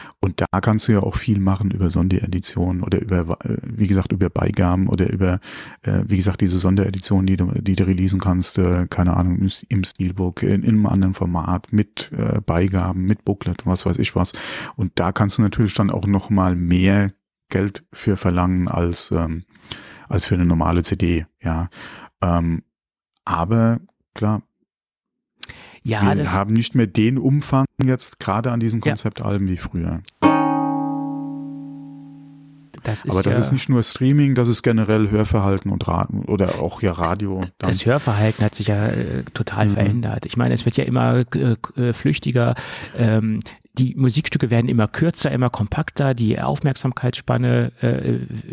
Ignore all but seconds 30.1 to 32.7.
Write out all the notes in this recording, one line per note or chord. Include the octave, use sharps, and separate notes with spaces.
D#3 C#4 D#4